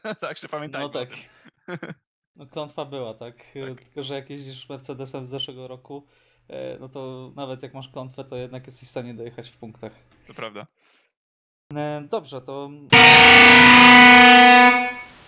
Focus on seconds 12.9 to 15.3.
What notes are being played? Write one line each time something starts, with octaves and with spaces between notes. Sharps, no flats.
B3 A#4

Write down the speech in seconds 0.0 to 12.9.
Także pamiętajmy No tak. No klątwa była, tak? Tak. Tylko, że jak jeździsz Mercedesem z zeszłego roku, e, no to nawet jak masz klątwę, to jednak jesteś w stanie dojechać w punktach. To prawda. E, Dobrze, to